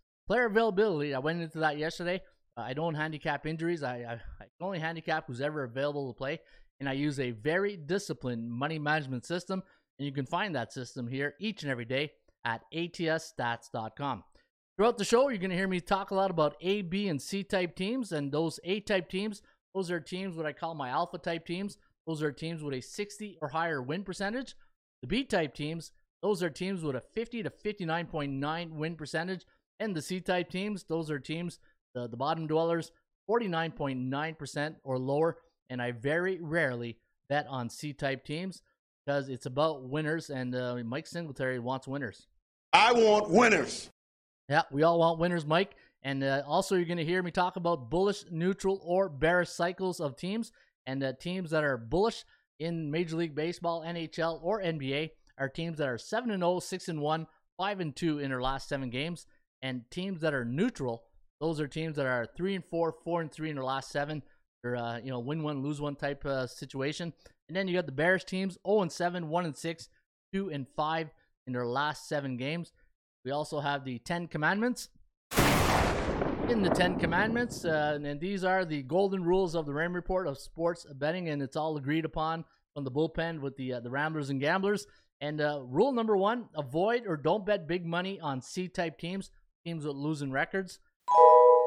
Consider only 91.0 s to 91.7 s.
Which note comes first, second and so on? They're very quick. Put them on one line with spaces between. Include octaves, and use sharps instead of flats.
B5 G#5 D#5 B4 A#4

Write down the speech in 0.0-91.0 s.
Player availability, I went into that yesterday. I don't handicap injuries. I, I, I only handicap who's ever available to play. And I use a very disciplined money management system. And you can find that system here each and every day at atsstats.com. Throughout the show, you're going to hear me talk a lot about A, B, and C type teams. And those A type teams, those are teams what I call my alpha type teams. Those are teams with a 60 or higher win percentage. The B type teams, those are teams with a 50 to 59.9 win percentage. And the C type teams, those are teams, the, the bottom dwellers, 49.9% or lower. And I very rarely bet on C type teams because it's about winners. And uh, Mike Singletary wants winners. I want winners. Yeah, we all want winners, Mike. And uh, also, you're going to hear me talk about bullish, neutral, or bearish cycles of teams and uh, teams that are bullish in Major League Baseball, NHL, or NBA are teams that are 7 and 0, 6 and 1, 5 and 2 in their last 7 games and teams that are neutral, those are teams that are 3 and 4, 4 and 3 in their last 7 or uh, you know, win one, lose one type uh, situation. And then you got the Bears teams 0 and 7, 1 and 6, 2 and 5 in their last 7 games. We also have the 10 commandments. In the 10 commandments, uh, and these are the golden rules of the Ram Report of sports betting, and it's all agreed upon from the bullpen with the uh, the Ramblers and Gamblers. And uh, rule number one avoid or don't bet big money on C type teams, teams with losing records.